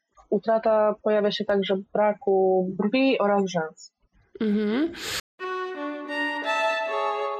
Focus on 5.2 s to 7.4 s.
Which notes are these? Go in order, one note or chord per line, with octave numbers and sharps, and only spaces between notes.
F#4
D4
D4 A#5
E5 A5
G#4 C#5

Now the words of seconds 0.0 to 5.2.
Utrata pojawia się także braku brwi oraz rzęs. Mhm.